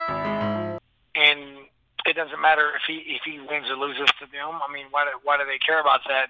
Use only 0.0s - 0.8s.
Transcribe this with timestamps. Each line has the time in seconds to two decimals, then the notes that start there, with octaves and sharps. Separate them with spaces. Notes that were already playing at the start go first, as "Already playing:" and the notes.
Already playing: E4 E5
0.08 G#1
0.25 G#3
0.41 G#2
0.56 F3